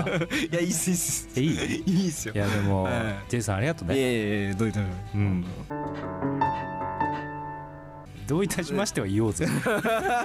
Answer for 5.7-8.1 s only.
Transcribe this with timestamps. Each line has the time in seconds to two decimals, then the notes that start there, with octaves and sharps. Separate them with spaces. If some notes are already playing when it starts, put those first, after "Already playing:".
Already playing: D3 A5
5.83 F#2
6.03 F#2
6.22 C#3
6.41 F#2 A5
6.61 F#2
6.81 F#2
7.00 D3 A5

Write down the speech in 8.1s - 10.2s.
どういたしましては言おうぜ。